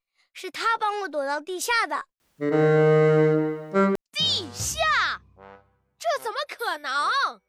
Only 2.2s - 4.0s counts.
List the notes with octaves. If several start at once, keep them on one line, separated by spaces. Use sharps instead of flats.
D3
D#3
G3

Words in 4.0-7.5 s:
地下？这怎么可能？